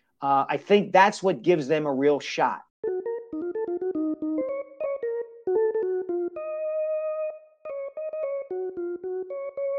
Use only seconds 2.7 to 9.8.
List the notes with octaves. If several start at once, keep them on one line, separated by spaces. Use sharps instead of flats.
A4
F#4
A#4
D#4
F4
A4
F4
F#4
D#4
D#4
C5
C#5
D#5
C#5
A#4
F#4
A4
A4
F#4
F4
D#5
D#5
C#5
D#5
D#5
C#5
F#4
F4
F#4
C#5
C#5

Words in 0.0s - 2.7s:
Uh, I think that's what gives them a real shot.